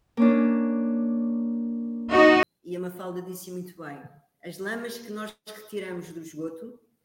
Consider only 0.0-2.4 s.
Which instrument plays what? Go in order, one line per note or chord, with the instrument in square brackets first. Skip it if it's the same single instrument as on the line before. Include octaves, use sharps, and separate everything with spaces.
[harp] A#3 C#4 D4
[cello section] D#4 F#4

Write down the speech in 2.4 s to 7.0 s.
e a Mafalda disse muito bem, as lamas que nós retiramos do esgoto,